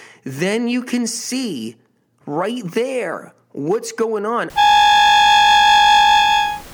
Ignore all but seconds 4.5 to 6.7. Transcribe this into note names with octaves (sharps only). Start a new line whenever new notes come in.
G#5 A5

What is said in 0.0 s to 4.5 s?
Then you can see right there what's going on.